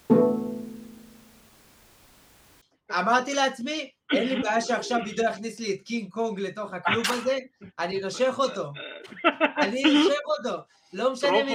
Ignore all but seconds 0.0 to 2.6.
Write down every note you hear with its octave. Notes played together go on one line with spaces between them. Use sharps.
A3 B3 A4